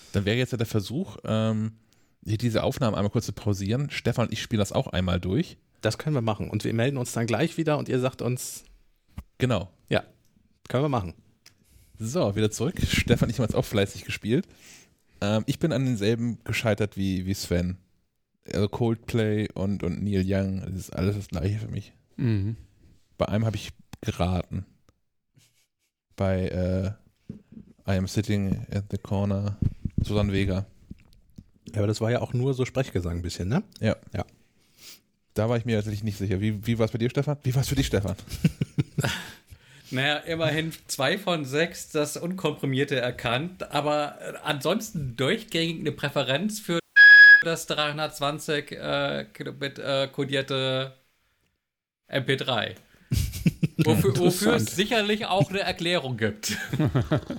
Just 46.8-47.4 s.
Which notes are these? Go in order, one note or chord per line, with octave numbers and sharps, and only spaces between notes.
G#6